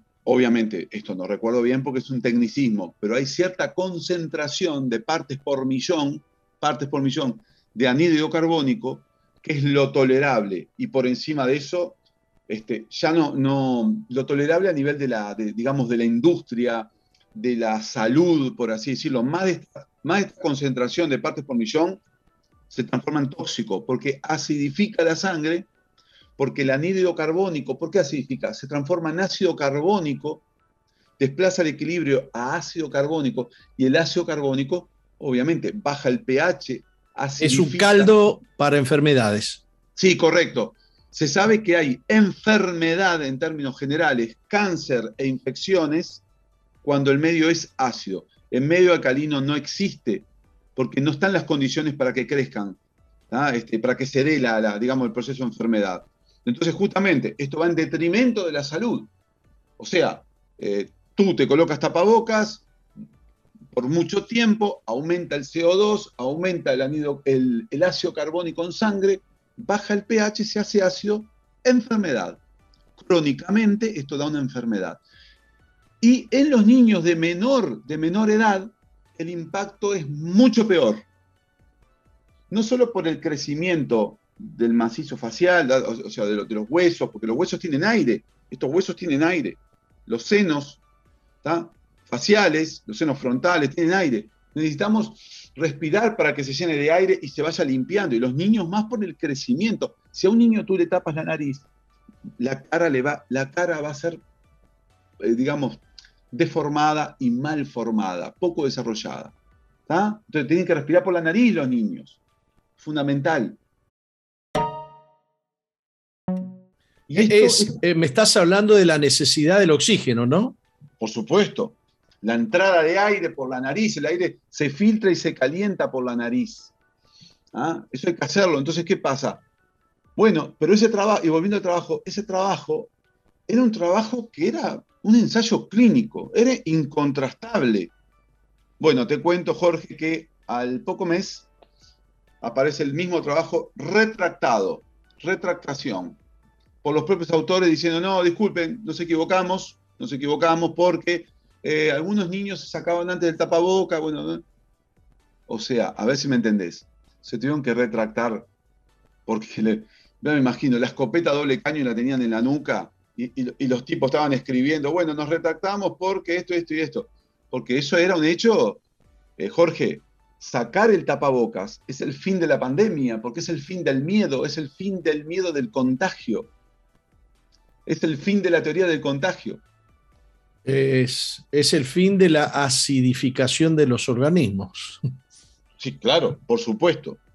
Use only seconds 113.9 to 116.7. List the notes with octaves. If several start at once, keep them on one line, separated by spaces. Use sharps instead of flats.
D3 D#5 A#5
F#3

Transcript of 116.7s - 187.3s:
Y eh, me estás hablando de la necesidad del oxígeno, ¿no? Por supuesto. La entrada de aire por la nariz, el aire se filtra y se calienta por la nariz. ¿Ah? Eso hay que hacerlo. Entonces, ¿qué pasa? Bueno, pero ese trabajo, y volviendo al trabajo, ese trabajo era un trabajo que era un ensayo clínico, era incontrastable. Bueno, te cuento, Jorge, que al poco mes aparece el mismo trabajo retractado, retractación, por los propios autores diciendo, no, disculpen, nos equivocamos, nos equivocamos porque eh, algunos niños se sacaban antes del tapaboca, bueno, o sea, a ver si me entendés, se tuvieron que retractar porque, le, me imagino, la escopeta doble caño la tenían en la nuca y, y los tipos estaban escribiendo, bueno, nos retractamos porque esto, esto y esto porque eso era un hecho, eh, Jorge, sacar el tapabocas es el fin de la pandemia, porque es el fin del miedo, es el fin del miedo del contagio, es el fin de la teoría del contagio. Es, es el fin de la acidificación de los organismos. Sí, claro, por supuesto,